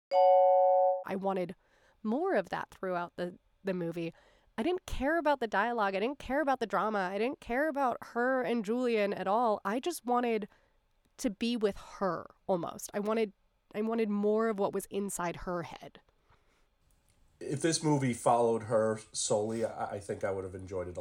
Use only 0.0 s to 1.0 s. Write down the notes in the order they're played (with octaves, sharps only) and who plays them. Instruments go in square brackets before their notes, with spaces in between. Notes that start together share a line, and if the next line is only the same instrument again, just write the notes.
[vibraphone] C#5 F#5 A5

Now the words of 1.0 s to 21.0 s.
I wanted more of that throughout the the movie. I didn't care about the dialogue. I didn't care about the drama. I didn't care about her and julian at all. I just wanted to be with her almost. I wanted I wanted more of what was inside her head. If this movie followed her solely, I, I think I would have enjoyed it a